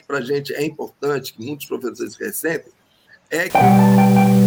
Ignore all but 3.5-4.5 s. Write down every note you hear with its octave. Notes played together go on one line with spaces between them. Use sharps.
G5
B2 G3 B3 F#5
G5
A5
A5
G5
G5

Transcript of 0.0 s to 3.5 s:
para a gente é importante, que muitos professores ressentem, é